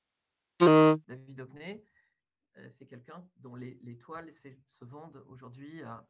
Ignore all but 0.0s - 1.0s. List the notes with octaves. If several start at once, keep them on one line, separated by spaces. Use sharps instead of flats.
F3
D#3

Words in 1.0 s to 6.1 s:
David Hockney, c'est quelqu'un dont les, les toiles se vendent aujourd'hui